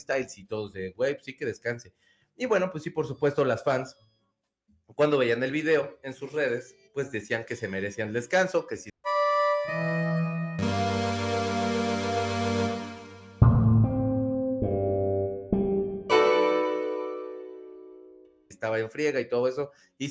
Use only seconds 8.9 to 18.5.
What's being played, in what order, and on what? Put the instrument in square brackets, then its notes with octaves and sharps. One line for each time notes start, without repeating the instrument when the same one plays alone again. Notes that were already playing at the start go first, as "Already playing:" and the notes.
[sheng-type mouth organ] D5 B5
[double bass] E3 [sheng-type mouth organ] D#5
[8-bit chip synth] G2 A#3
[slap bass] A2
C4
G2
G3
[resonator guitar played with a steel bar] D#4 F#4 A4 B4 D5